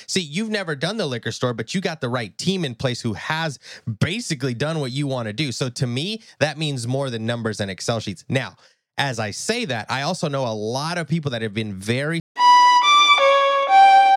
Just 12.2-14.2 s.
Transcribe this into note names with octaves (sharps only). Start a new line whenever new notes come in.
B5
D6
C#5
G5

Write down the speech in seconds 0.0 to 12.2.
See, you've never done the liquor store, but you got the right team in place who has basically done what you want to do. So to me, that means more than numbers and Excel sheets. Now, as I say that, I also know a lot of people that have been very